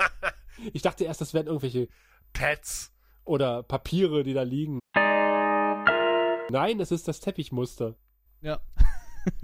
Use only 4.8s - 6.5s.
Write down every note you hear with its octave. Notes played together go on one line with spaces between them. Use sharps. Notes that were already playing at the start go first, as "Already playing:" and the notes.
G#3 D#4 D5
F4 A#4 E5 F6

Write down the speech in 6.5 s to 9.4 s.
Nein, es ist das Teppichmuster. Ja.